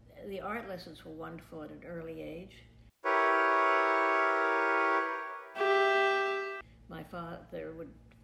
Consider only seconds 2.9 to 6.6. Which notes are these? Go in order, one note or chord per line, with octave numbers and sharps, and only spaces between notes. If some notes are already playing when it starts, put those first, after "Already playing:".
E4 G4 A#4 B4 C#5
G4 E5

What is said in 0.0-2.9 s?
The art lessons were wonderful at an early age.